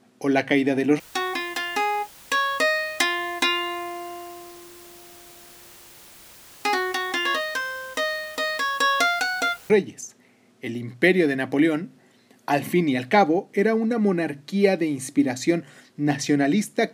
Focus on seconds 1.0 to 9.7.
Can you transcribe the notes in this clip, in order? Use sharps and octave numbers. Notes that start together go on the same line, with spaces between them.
F#4
F4
F4
G#4
C#5
D#5
F4
F4
G#4
F#4
F#4
F4
C#5
D#5
C5
D#5
D#5
C#5
C#5
F5
F#5
F5